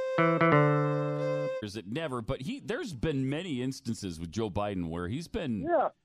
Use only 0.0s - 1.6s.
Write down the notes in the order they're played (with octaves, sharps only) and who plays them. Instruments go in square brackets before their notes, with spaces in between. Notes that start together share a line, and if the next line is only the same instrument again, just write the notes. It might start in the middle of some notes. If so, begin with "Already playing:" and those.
Already playing: [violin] C5
[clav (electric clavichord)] E3
E3
[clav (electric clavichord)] D3 [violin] C5
[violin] C5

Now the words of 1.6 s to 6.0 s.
Is it never? But he there's been many instances with Joe Biden where he's been Yeah,